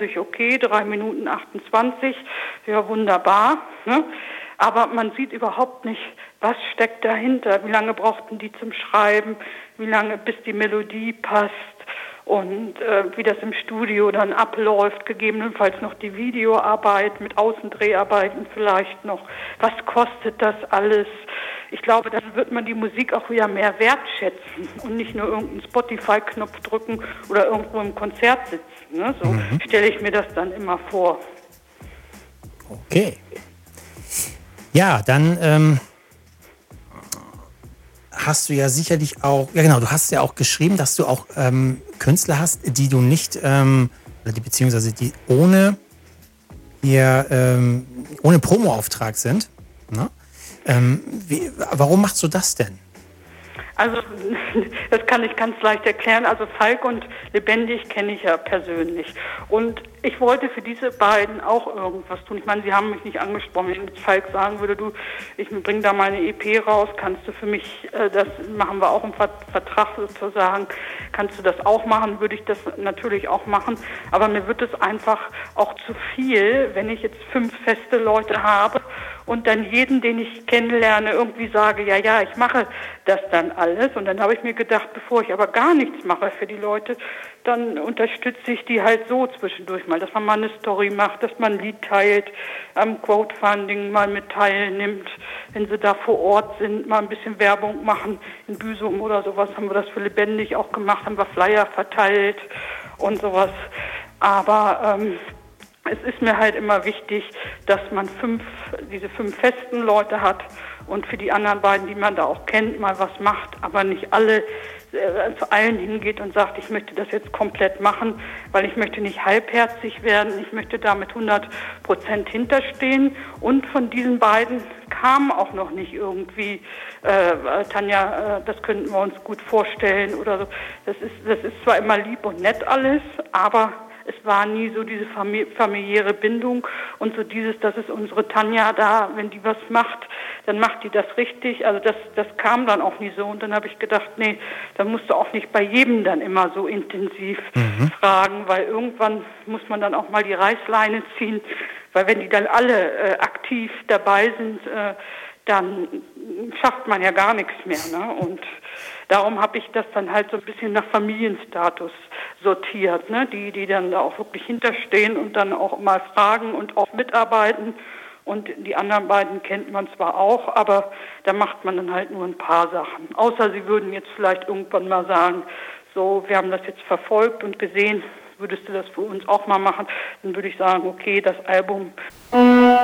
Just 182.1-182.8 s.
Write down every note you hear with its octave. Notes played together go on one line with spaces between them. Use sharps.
B3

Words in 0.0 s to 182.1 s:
sich, okay, drei Minuten 28, ja wunderbar. Ne? Aber man sieht überhaupt nicht, was steckt dahinter, wie lange brauchten die zum Schreiben, wie lange bis die Melodie passt und äh, wie das im Studio dann abläuft, gegebenenfalls noch die Videoarbeit mit Außendreharbeiten vielleicht noch. Was kostet das alles? Ich glaube, dann wird man die Musik auch wieder mehr wertschätzen und nicht nur irgendeinen Spotify-Knopf drücken oder irgendwo im Konzert sitzen. Ne? So stelle ich mir das dann immer vor. Okay. Ja, dann ähm, hast du ja sicherlich auch, ja genau, du hast ja auch geschrieben, dass du auch ähm, Künstler hast, die du nicht, ähm, die beziehungsweise die ohne ihr, ähm, ohne Promo-Auftrag sind. Ne? Ähm, wie, warum machst du das denn? Also das kann ich ganz leicht erklären. Also Falk und Lebendig kenne ich ja persönlich. Und ich wollte für diese beiden auch irgendwas tun. Ich meine, sie haben mich nicht angesprochen. Wenn jetzt Falk sagen würde, du, ich bringe da meine EP raus, kannst du für mich, äh, das machen wir auch im Ver- Vertrag sozusagen, kannst du das auch machen, würde ich das natürlich auch machen. Aber mir wird es einfach auch zu viel, wenn ich jetzt fünf feste Leute habe und dann jeden, den ich kennenlerne, irgendwie sage, ja, ja, ich mache das dann alles. Und dann habe ich mir gedacht, bevor ich aber gar nichts mache für die Leute, dann unterstütze ich die halt so zwischendurch mal, dass man mal eine Story macht, dass man ein Lied teilt, am Crowdfunding mal mit teilnimmt, wenn sie da vor Ort sind, mal ein bisschen Werbung machen. In Büsum oder sowas haben wir das für lebendig auch gemacht, haben wir Flyer verteilt und sowas. Aber ähm, es ist mir halt immer wichtig, dass man fünf, diese fünf festen Leute hat und für die anderen beiden, die man da auch kennt, mal was macht, aber nicht alle äh, zu allen hingeht und sagt, ich möchte das jetzt komplett machen, weil ich möchte nicht halbherzig werden, ich möchte da mit 100 Prozent hinterstehen. Und von diesen beiden kam auch noch nicht irgendwie, äh, Tanja, äh, das könnten wir uns gut vorstellen oder so. Das ist, das ist zwar immer lieb und nett alles, aber es war nie so diese familiäre Bindung und so dieses, das ist unsere Tanja da, wenn die was macht, dann macht die das richtig. Also das, das kam dann auch nie so. Und dann habe ich gedacht, nee, dann musst du auch nicht bei jedem dann immer so intensiv mhm. fragen, weil irgendwann muss man dann auch mal die Reißleine ziehen, weil wenn die dann alle äh, aktiv dabei sind, äh, dann schafft man ja gar nichts mehr. Ne? Und darum habe ich das dann halt so ein bisschen nach Familienstatus sortiert, ne? die, die dann da auch wirklich hinterstehen und dann auch mal fragen und auch mitarbeiten. Und die anderen beiden kennt man zwar auch, aber da macht man dann halt nur ein paar Sachen. Außer sie würden jetzt vielleicht irgendwann mal sagen, so, wir haben das jetzt verfolgt und gesehen, würdest du das für uns auch mal machen? Dann würde ich sagen, okay, das Album,